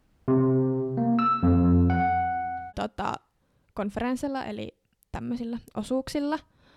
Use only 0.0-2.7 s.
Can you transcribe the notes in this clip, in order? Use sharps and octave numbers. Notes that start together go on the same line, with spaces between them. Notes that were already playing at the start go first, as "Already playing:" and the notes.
C3
A#3
E6
F2
F#5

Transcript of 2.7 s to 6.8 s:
tota, konferensseilla, eli tämmöisillä osuuksilla.